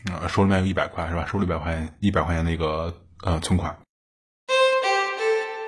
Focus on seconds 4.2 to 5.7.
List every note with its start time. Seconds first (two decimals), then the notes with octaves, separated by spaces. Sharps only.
4.48 C5
4.83 G4
5.18 A4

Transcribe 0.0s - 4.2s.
呃手里面有一百块是吧？手里一百块钱，一百块钱的一个呃存款，